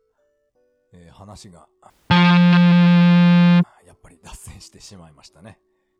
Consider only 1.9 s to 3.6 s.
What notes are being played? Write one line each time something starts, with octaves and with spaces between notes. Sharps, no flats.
F3 A5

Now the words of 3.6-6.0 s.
やっぱり脱線してしまいましたね。